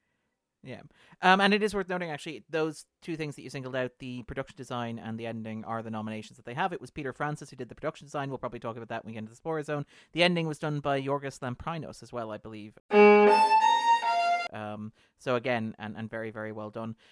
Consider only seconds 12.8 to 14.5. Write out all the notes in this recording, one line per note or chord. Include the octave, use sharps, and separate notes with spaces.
G#3
A5
A#5
F5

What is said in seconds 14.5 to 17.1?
Um, so, again, and, and very, very well done.